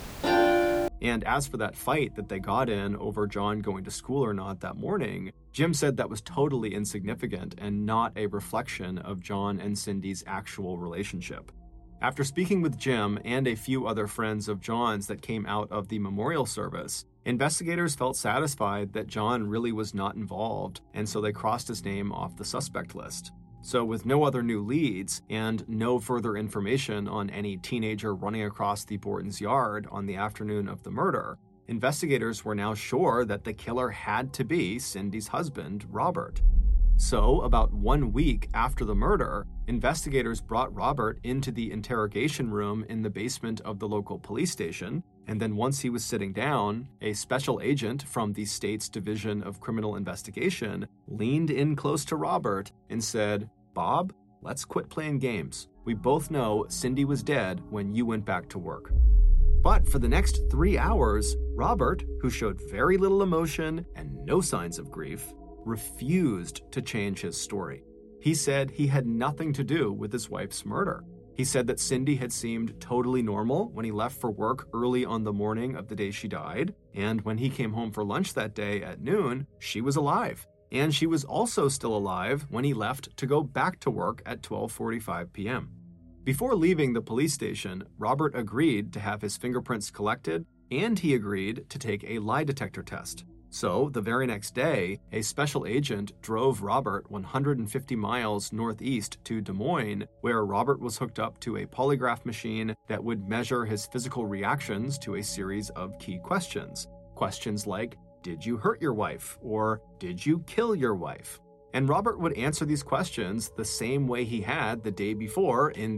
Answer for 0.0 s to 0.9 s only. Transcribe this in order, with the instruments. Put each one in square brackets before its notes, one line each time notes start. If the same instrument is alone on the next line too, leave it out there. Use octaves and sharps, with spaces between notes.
[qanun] D4 F4 F5 G5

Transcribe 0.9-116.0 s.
And as for that fight that they got in over John going to school or not that morning, Jim said that was totally insignificant and not a reflection of John and Cindy's actual relationship. After speaking with Jim and a few other friends of John's that came out of the memorial service, investigators felt satisfied that John really was not involved, and so they crossed his name off the suspect list. So, with no other new leads and no further information on any teenager running across the Borton's yard on the afternoon of the murder, investigators were now sure that the killer had to be Cindy's husband, Robert. So, about one week after the murder, investigators brought Robert into the interrogation room in the basement of the local police station. And then, once he was sitting down, a special agent from the state's Division of Criminal Investigation leaned in close to Robert and said, Bob, let's quit playing games. We both know Cindy was dead when you went back to work. But for the next three hours, Robert, who showed very little emotion and no signs of grief, refused to change his story. He said he had nothing to do with his wife's murder. He said that Cindy had seemed totally normal when he left for work early on the morning of the day she died, and when he came home for lunch that day at noon, she was alive. And she was also still alive when he left to go back to work at 12:45 p.m. Before leaving the police station, Robert agreed to have his fingerprints collected and he agreed to take a lie detector test. So, the very next day, a special agent drove Robert 150 miles northeast to Des Moines, where Robert was hooked up to a polygraph machine that would measure his physical reactions to a series of key questions. Questions like, Did you hurt your wife? or Did you kill your wife? And Robert would answer these questions the same way he had the day before in